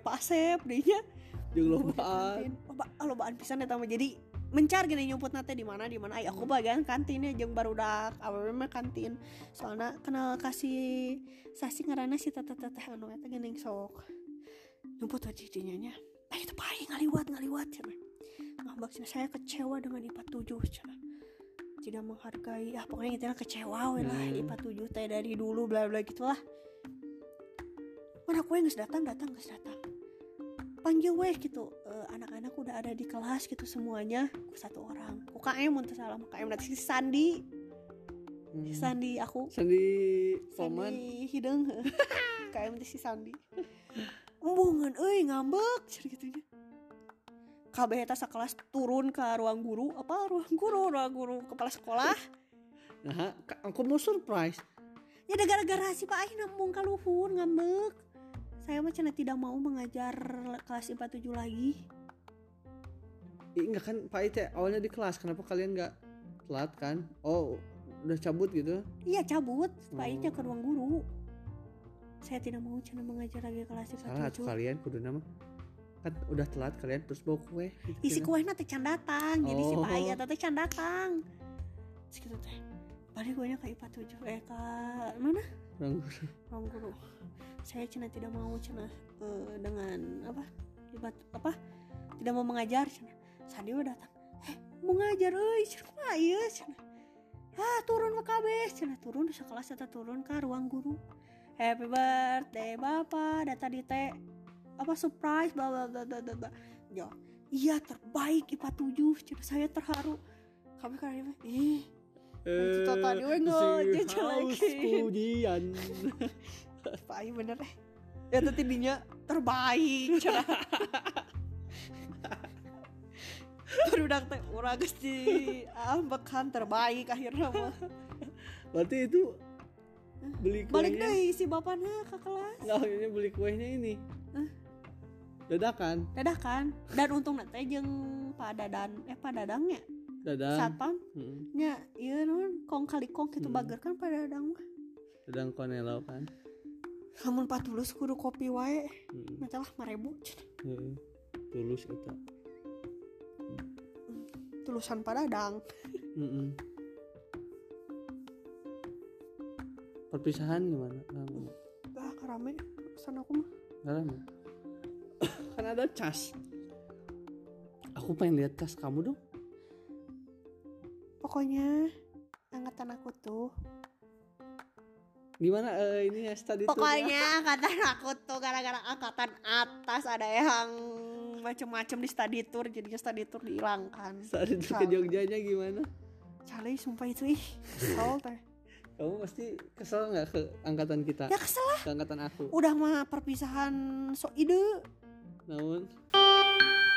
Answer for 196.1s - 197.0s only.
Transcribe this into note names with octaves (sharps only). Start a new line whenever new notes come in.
G4 G7
D7
G6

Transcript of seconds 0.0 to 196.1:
Pak Asep dehnya. jeung lobaan. Loba, lobaan pisan eta mah. Jadi mencar gini nyumput nate di mana di mana? Ay aku bagian kantinnya jeung barudak awewe mah kantin? Soalnya kenal kasih sasi ngarana si tete tete anu eta geuning sok. Nyumput aja dinya ay itu paling ngaliwat ngaliwat cenah ngambak cenah saya kecewa dengan IPA 7 cenah tidak menghargai ah pokoknya kita kecewa we lah. Hmm. IPA 7 teh dari dulu bla bla gitulah mana kue nggak datang datang nggak datang panggil weh gitu Eh, anak-anak udah ada di kelas gitu semuanya. Ku satu orang. UKM untuk salah UKM nanti si Sandi. Hmm. si Sandi aku. Sandi Salman. Sandi hidung UKM teh si Sandi. Embungan euy ngambek cer gitunya kabeh eta sakelas turun ke ruang guru. Apa ruang guru? Ruang guru kepala sekolah. Nah aku mau surprise. Ya gara-gara si Pak Ahi nambung kaluhur ngambek saya mah cenah tidak mau mengajar kelas IPA 7 lagi? Ih, enggak kan Pak Ite awalnya di kelas kenapa kalian nggak telat kan? Oh udah cabut gitu? Iya cabut. Pak Ahi Oh. ke ruang guru. Saya tidak mau cenah mengajar lagi kelas IPA salah tuh 7 kalian kudu nama. Kan udah telat kalian terus bawa kue. Gitu, isi kue nanti can datang jadi si Oh. Pak Ahi teh can datang gitu teh balik gue ke IPA 7 eh ke mana? Ruang guru saya cina tidak mau cina eh, dengan apa libat apa tidak mau mengajar cina. Sandi udah datang eh mau ngajar euy cina ieu cina? Ah turun ke KB cina. Turun di sekelas eta turun ke ruang guru. Happy birthday bapak data di teh apa surprise bla bla bla bla bla, ya iya terbaik IPA 7 cina. Saya terharu. Kami kan ih Eh, tadi we haus lagi. pujian Pak Ayu bener eh ya tadi dinya terbaik cenah Barudak teh urang geus di ambekan terbaik akhirnya mah. berarti itu beli Balik kuenya. deui si bapana ke kelas. nggak ini beli kuenya ini. Dadakan. Dadakan. Dan untung teh jeung Pak Dadan eh Pak Dadangnya dadang satpam Mm-mm. nya ieu non kong kali kong kitu Hmm. bager kan Pak Dadang mah. dadang konelo kan Lamun 40 kudu kopi wae. Mm-mm. Matalah 5000 Heeh. tulus kita tulusan Pak Dadang. Mm-mm. perpisahan gimana Kamu Ah karame pesan aku mah. lama kan ada cas aku pengen lihat tas kamu dong Pokoknya. Angkatan aku tuh. Gimana eh, ini ya ya? Pokoknya angkatan aku tuh gara-gara angkatan atas ada yang macem-macem di study tour jadinya study tour dihilangkan. study tour ke Jogjanya gimana? Cale sumpah itu ih kesel teh. kamu pasti kesel nggak ke angkatan kita? Ya kesel lah. ke angkatan aku. Udah mah perpisahan so ide. Namun?